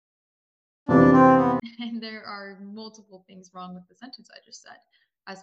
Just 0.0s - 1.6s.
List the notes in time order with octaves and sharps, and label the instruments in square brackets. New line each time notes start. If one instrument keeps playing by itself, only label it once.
[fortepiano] F2 C3 E3 [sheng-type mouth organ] D4
[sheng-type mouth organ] C4
B3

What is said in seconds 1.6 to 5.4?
and there are multiple things wrong with the sentence I just said as